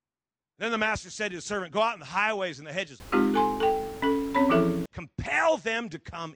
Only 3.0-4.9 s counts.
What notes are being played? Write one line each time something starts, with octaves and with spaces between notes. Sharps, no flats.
G#3 C4 D#4 F4 G4
A4 G#5 C6
A4 G5
C#4 A4
C4 C#4 C#5 B5
E3 F3 E4 G#4 A4 E5